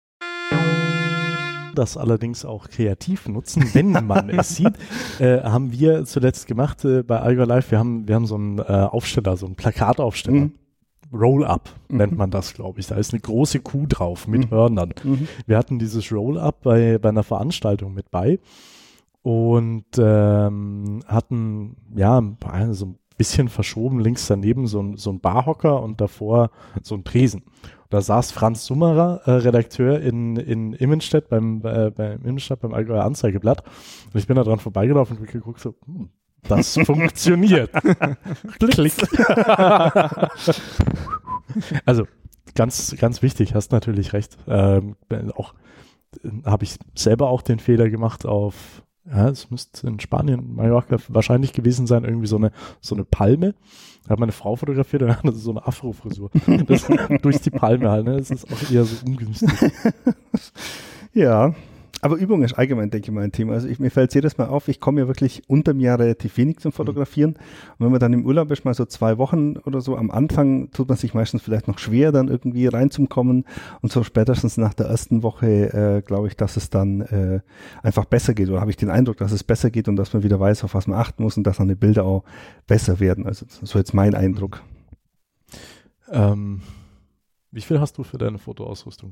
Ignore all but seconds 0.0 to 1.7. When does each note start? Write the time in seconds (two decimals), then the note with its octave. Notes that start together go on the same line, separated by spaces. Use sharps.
0.21 F4
0.51 D3 E3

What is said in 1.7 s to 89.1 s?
das allerdings auch kreativ nutzen, wenn man es sieht. Äh, haben wir zuletzt gemacht äh, bei Alga Live. Wir haben, wir haben so einen äh, Aufsteller, so einen Plakataufsteller. Mhm. Roll-up mhm. nennt man das, glaube ich. Da ist eine große Kuh drauf mit mhm. Hörnern. Mhm. Wir hatten dieses Roll-up bei, bei einer Veranstaltung mit bei und ähm, hatten ja so ein bisschen verschoben, links daneben so ein, so ein Barhocker und davor so ein Tresen. Da saß Franz Summerer, äh, Redakteur in, in Immenstedt beim, äh, beim Immenstadt beim Allgäuer Anzeigeblatt. Und ich bin da dran vorbeigelaufen und geguckt so, hm, das funktioniert. Klick. also ganz, ganz wichtig, hast natürlich recht. Ähm, auch äh, habe ich selber auch den Fehler gemacht auf ja, es müsste in Spanien, Mallorca wahrscheinlich gewesen sein, irgendwie so eine, so eine Palme. Da hat meine Frau fotografiert und hatte so eine Afro-Frisur. durch die Palme halt, ne? Das ist auch eher so ungünstig. ja, aber Übung ist allgemein, denke ich mal, ein Thema. Also ich, mir fällt jedes Mal auf, ich komme ja wirklich unter mir relativ wenig zum Fotografieren. Und wenn man dann im Urlaub ist, mal so zwei Wochen oder so, am Anfang tut man sich meistens vielleicht noch schwer, dann irgendwie reinzukommen. Und so spätestens nach der ersten Woche äh, glaube ich, dass es dann äh, einfach besser geht. Oder habe ich den Eindruck, dass es besser geht und dass man wieder weiß, auf was man achten muss und dass dann die Bilder auch besser werden. Also so jetzt mein Eindruck. Ähm, wie viel hast du für deine Fotoausrüstung